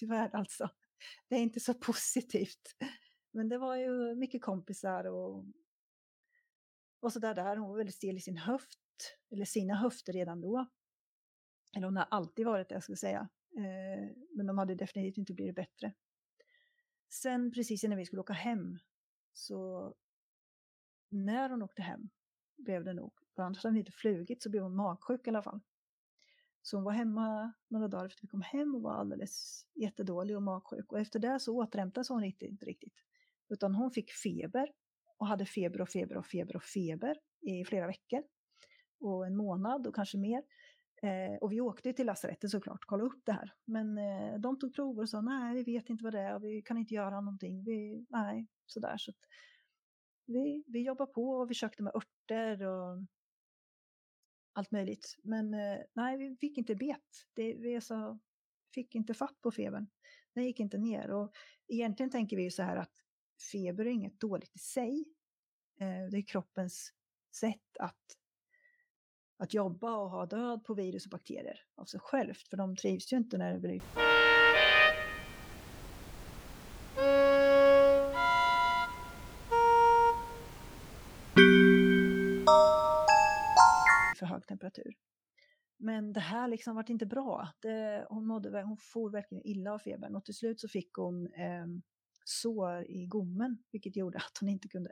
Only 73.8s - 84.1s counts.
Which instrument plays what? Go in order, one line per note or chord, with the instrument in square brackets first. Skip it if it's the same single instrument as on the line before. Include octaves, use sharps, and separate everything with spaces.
[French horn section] A#2 D4 D#4 A#4
G#3 B3 G4 D5 D#5
[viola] C#4 [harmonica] C#5
[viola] F5 B5
[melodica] A#4
[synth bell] F#3 B3 G4 G6 C#7 G7
D#5 A#5 D6 E6
G#5 A5 G#6 E7
F#5 A5 A#5 C6 F6
C#6 F6 A6 A#6 C7